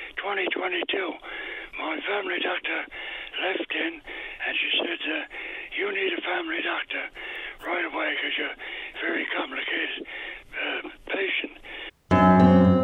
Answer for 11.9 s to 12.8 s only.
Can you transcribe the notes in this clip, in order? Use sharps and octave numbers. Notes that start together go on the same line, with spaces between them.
F#2
C4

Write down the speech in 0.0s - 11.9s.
2022. My family doctor left in, and she said, uh, "You need a family doctor right away because you're a very complicated uh, patient."